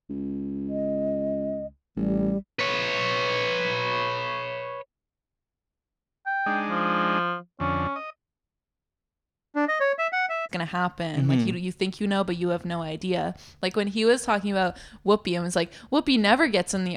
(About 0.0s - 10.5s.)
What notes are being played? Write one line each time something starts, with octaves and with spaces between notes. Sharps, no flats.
C#2
D#5
A1 G3
B4 C#5
G5
G#3 D4 D#4
F3
F2 D3 C#4
D#5
D4
D#5
C#5
E5
F#5
E5